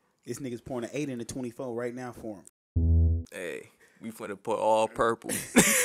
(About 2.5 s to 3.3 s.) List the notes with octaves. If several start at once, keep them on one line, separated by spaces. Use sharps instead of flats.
E2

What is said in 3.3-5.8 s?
Hey, we finna put all purple.